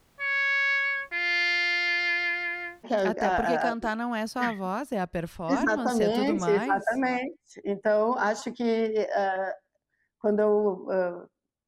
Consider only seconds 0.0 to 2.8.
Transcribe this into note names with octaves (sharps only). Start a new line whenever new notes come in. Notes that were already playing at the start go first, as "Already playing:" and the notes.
C#5
F4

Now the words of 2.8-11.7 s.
Que a, Até porque a, cantar não é só a voz, é a performance, é tudo mais. Exatamente. Então, acho que uh, quando eu uh,